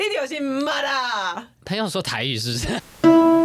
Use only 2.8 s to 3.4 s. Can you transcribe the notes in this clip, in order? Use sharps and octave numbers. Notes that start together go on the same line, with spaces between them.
E4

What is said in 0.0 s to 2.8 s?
你有心妈的。”朋友说台语是不是？